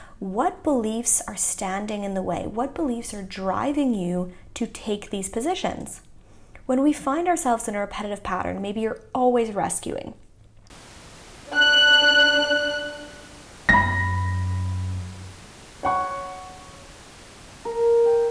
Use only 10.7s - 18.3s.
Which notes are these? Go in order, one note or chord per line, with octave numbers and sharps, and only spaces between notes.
D4 F#6
F#2 B5 A#6
C#5 F#5 C#6
A#4
G5